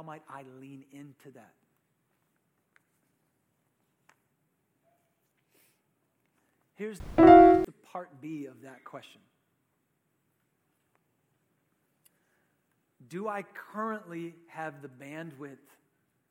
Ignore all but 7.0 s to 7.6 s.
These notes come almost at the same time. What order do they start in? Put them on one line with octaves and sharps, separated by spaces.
E4 F#4 F5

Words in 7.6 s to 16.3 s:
the part B of that question Do I currently have the bandwidth